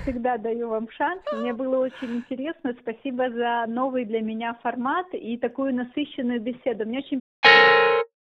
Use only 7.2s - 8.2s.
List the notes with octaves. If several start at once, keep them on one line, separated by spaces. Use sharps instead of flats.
A4 A#4 C5 C#5 G#5